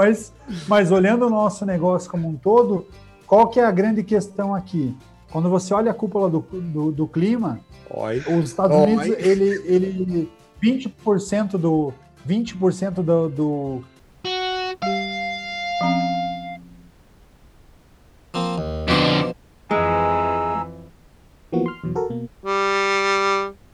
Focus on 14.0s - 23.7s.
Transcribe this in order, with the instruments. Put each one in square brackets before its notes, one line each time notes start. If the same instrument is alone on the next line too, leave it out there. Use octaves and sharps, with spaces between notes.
[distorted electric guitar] F#4
[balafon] G3 G4 [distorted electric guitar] F5
[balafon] F3 C4 C#4
[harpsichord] F3 A#3 C4
D#2
[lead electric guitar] F2 D3 [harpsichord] B2 F3 C5
[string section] F2 E3 [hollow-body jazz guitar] G#3 [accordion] G#5 A#5 E6
[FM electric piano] E3 F3 A#3 B3 F#4
C6 F6
E2 B2 F#3
F#4 A4 A#4
B2 A#3
[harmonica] G3